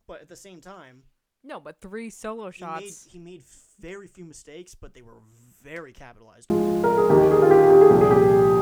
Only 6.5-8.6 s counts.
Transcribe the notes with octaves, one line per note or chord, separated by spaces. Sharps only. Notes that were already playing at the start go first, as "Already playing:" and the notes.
Already playing: G#2 F3 G#3 F4
A#4
G#4
D#2 D#3 A#3 G4
G#4
F4
G4
G4
G#4
C2 A#2 F3 G4
G#4
G4